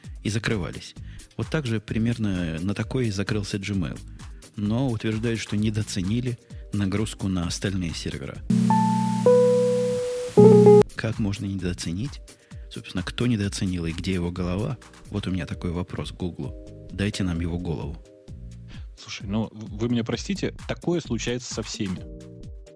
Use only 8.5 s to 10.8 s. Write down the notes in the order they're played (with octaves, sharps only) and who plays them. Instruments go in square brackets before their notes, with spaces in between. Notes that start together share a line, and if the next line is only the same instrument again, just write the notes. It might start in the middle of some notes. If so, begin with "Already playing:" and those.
Already playing: [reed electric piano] B2 F#3 A3
A5
B4
B2 F#3 A3 G#4
A4
G#4
G#4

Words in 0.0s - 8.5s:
И закрывались. Вот так же примерно на такой и закрылся Gmail. Но утверждают, что недооценили нагрузку на остальные сервера.